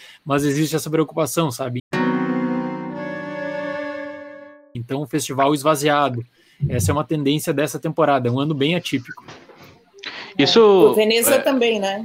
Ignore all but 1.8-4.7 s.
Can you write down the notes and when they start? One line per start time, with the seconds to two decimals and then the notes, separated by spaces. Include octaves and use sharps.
1.93 D#3 F#3 B3 C4
2.93 D4 C#5